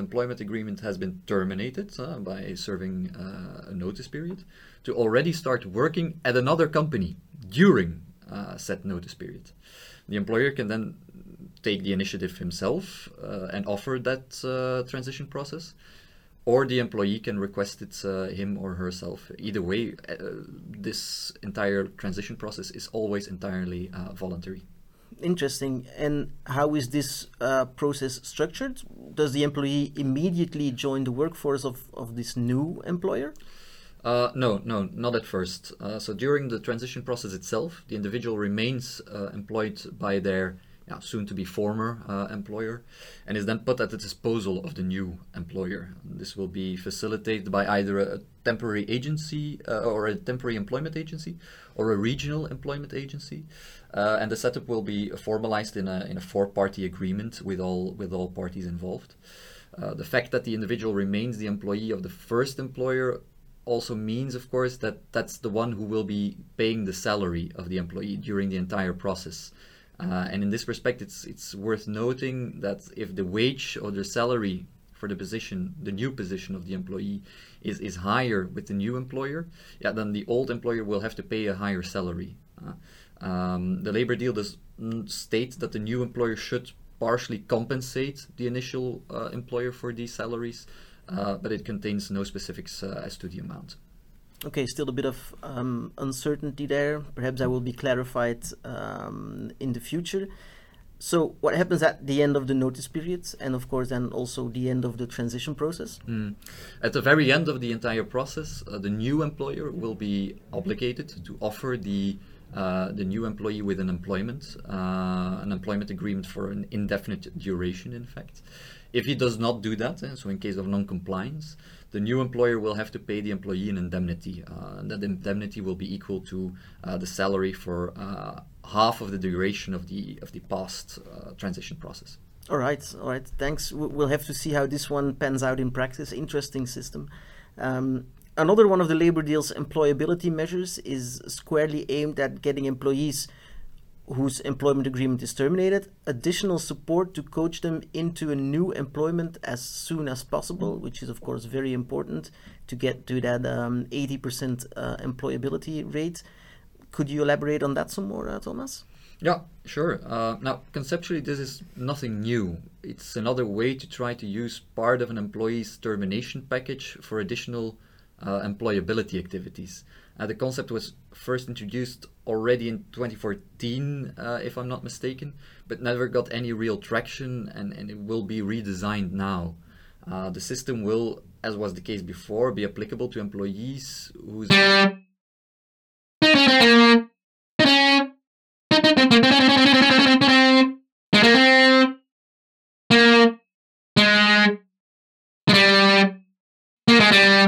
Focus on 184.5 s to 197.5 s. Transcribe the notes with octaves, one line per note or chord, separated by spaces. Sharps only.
G3
D#4
C#4
C4
A#3
D#4
C#4
D#4
D#4
C4
A#3
C4
C#4
C4
C#4
C4
C#4
C4
C#4
C4
C#4
C4
C#4
C4
G#3
A#3
C4
A#3
G#3
G#3
G3
A#3
G#3
G3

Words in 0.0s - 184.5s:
employment agreement has been terminated uh, by serving uh, a notice period to already start working at another company during uh, set notice period. The employer can then take the initiative himself uh, and offer that uh, transition process, or the employee can request it uh, him or herself. Either way, this entire transition process is always entirely voluntary. Interesting. And how is this process structured? Does the employee immediately join the workforce of, of this new employer? Uh, no, no, not at first. Uh, so during the transition process itself, the individual remains uh, employed by their yeah, soon to be former uh, employer and is then put at the disposal of the new employer. This will be facilitated by either a temporary agency uh, or a temporary employment agency or a regional employment agency. Uh, and the setup will be formalized in a, in a four party agreement with all, with all parties involved. the fact that the individual remains the employee of the first employer also means, of course, that that's the one who will be paying the salary of the employee during the entire process. Uh, and in this respect, it's it's worth noting that if the wage or the salary for the position, the new position of the employee, is is higher with the new employer, yeah, then the old employer will have to pay a higher salary. Uh, um, the labor deal does state that the new employer should partially compensate the initial uh, employer for these salaries uh, but it contains no specifics uh, as to the amount. Okay, still a bit of um, uncertainty there. Perhaps I will be clarified um, in the future. So, what happens at the end of the notice periods, and of course, then also the end of the transition process? Mm. At the very end of the entire process, uh, the new employer will be obligated to offer the uh, the new employee with an employment, uh, an employment agreement for an indefinite duration, in fact. If he does not do that, so in case of non-compliance, the new employer will have to pay the employee an indemnity, uh, and that indemnity will be equal to uh, the salary for uh, half of the duration of the of the past uh, transition process. All right, all right. Thanks. We'll have to see how this one pans out in practice. Interesting system. Um, another one of the labor deal's employability measures is squarely aimed at getting employees whose employment agreement is terminated, additional support to coach them into a new employment as soon as possible, which is, of course, very important to get to that um, 80% uh, employability rate. Could you elaborate on that some more, uh, Thomas? Yeah, sure. Uh, now, conceptually, this is nothing new. It's another way to try to use part of an employee's termination package for additional uh, employability activities. Uh, the concept was first introduced already in 2014, uh, if I'm not mistaken, but never got any real traction and, and it will be redesigned now. Uh, the system will, as was the case before, be applicable to employees whose